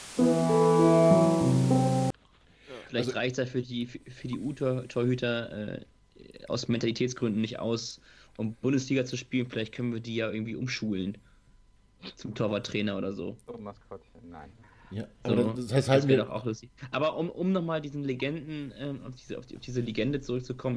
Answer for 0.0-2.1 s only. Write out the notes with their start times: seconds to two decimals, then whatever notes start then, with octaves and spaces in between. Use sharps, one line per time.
0.19 E3 B3
0.49 A4
0.79 E4
1.11 F#3
1.40 C3
1.71 C4